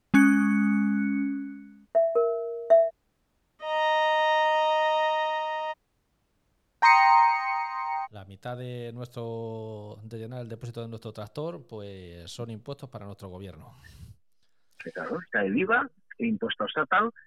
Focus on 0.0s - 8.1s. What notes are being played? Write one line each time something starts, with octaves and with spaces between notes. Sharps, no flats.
G#3 C#4 F#6 C#7
E5
A#4
E5
D#5 A#5
G5 A#5 C6 D#6 C#7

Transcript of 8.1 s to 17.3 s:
La mitad de nuestro de llenar el depósito de nuestro tractor, pues son impuestos para nuestro gobierno. Claro, está el IVA, impuesto estatal,